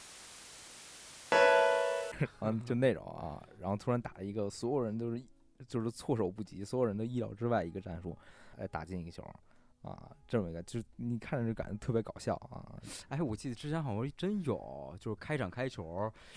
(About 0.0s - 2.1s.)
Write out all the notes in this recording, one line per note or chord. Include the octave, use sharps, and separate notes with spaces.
A#4 B4 C#5 E5 A5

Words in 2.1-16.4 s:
啊，就那种啊，然后突然打了一个所有人都是就是措手不及，所有人都意料之外一个战术，哎，打进一个球。啊，这么一个，就是你看着就感觉特别搞笑啊！哎，我记得之前好像真有，就是开场开球，